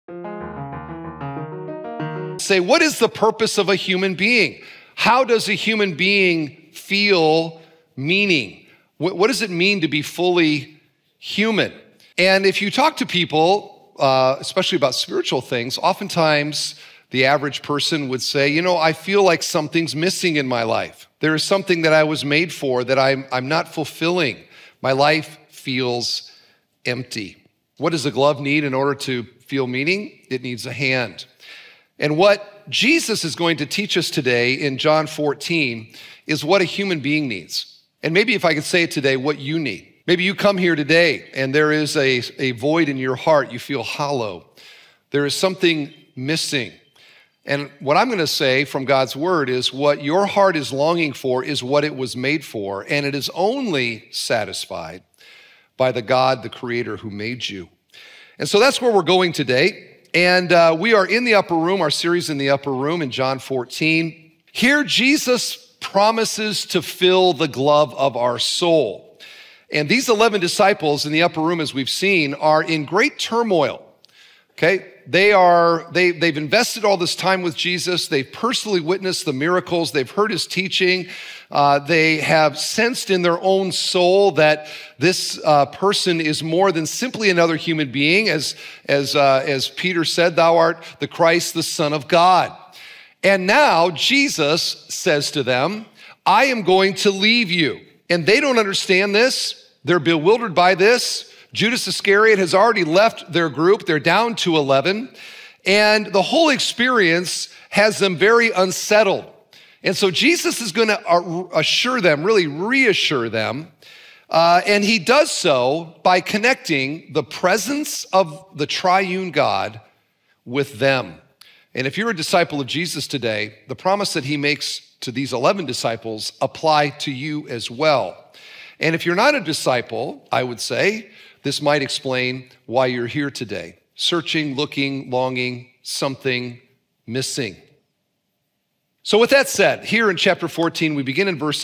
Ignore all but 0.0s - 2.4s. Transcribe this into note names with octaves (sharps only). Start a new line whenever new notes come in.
F3
G#3
D#2
C#3
D#2
E3
D#2
C#3
D#3
F#3
D#4
A#3
D#3
F#3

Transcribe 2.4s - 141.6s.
say, what is the purpose of a human being? How does a human being feel meaning? What, what does it mean to be fully human? And if you talk to people, uh, especially about spiritual things, oftentimes the average person would say, You know, I feel like something's missing in my life. There is something that I was made for that I'm, I'm not fulfilling. My life feels empty. What does a glove need in order to feel meaning? It needs a hand. And what Jesus is going to teach us today in John 14 is what a human being needs. And maybe if I could say it today, what you need. Maybe you come here today and there is a, a void in your heart. You feel hollow. There is something missing. And what I'm going to say from God's word is what your heart is longing for is what it was made for, and it is only satisfied by the God, the creator who made you. And so that's where we're going today. And uh, we are in the upper room, our series in the upper room in John 14. Here, Jesus promises to fill the glove of our soul. And these 11 disciples in the upper room, as we've seen, are in great turmoil. Okay, they are they they've invested all this time with Jesus. They've personally witnessed the miracles. They've heard his teaching. Uh, they have sensed in their own soul that this uh, person is more than simply another human being, as as uh, as Peter said, "Thou art the Christ, the Son of God." And now Jesus says to them, "I am going to leave you," and they don't understand this. They're bewildered by this. Judas Iscariot has already left their group. They're down to 11. And the whole experience has them very unsettled. And so Jesus is going to assure them, really reassure them. Uh, and he does so by connecting the presence of the triune God with them. And if you're a disciple of Jesus today, the promise that he makes to these 11 disciples apply to you as well. And if you're not a disciple, I would say, this might explain why you're here today searching, looking, longing, something missing. So, with that said, here in chapter 14, we begin in verse